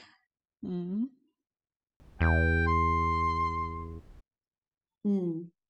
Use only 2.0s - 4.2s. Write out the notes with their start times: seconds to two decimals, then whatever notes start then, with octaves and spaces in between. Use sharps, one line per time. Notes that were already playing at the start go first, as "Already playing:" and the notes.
2.21 E2 G5
2.67 C6